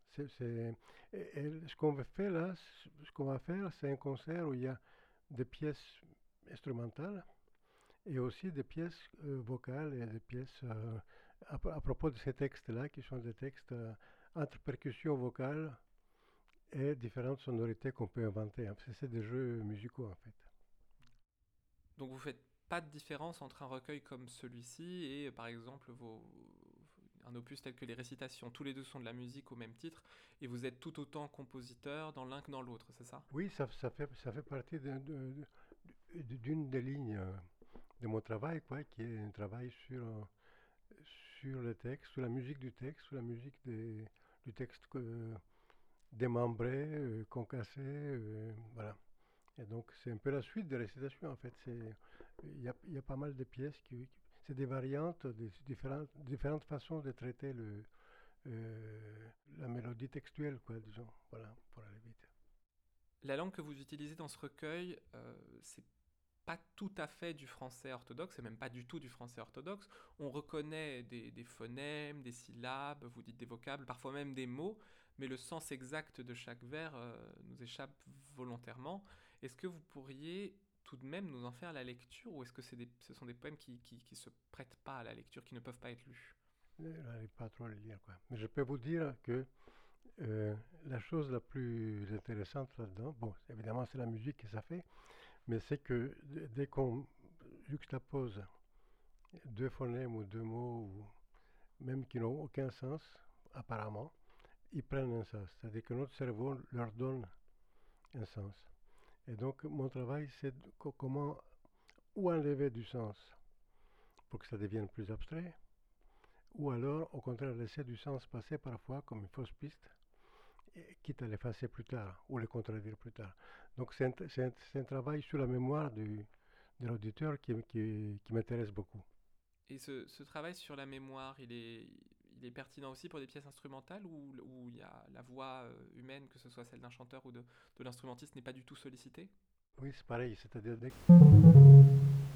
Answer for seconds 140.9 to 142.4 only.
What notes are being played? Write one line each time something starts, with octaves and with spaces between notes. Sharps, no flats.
F3
D3
G#2
E3
C#3